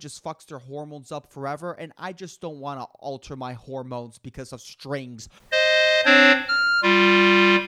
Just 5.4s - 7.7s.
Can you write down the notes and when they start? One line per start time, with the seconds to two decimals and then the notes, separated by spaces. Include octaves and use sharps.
5.52 C5 D#5
6.05 C4 D4 C5 C#5
6.48 F6
6.83 G3 F4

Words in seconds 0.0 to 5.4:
just fucks their hormones up forever and I just don't want to alter my hormones because of strings